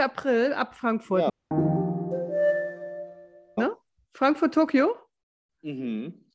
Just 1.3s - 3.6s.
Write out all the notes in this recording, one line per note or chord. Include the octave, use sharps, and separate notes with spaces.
D#3
F3 D#4
G4
C5
D5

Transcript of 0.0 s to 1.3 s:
April ab Frankfurt, ja.